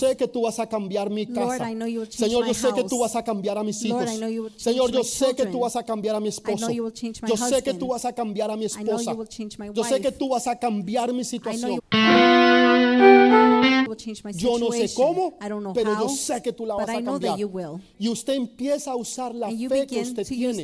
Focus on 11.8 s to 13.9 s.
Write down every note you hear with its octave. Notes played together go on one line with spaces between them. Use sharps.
A3
F4
C4
B3
G4
A4
C4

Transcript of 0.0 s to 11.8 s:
sé que tú vas a cambiar mi Lord, casa. I know you will change Señor, yo my sé que house. tú vas a cambiar a mis hijos. Lord, I know you will change Señor, yo my sé que children. tú vas a cambiar a mi esposo. know you will change my Yo sé que husband. tú vas a cambiar a mi I know esposa. you will change my Yo sé wife. que tú vas a cambiar mi you situación.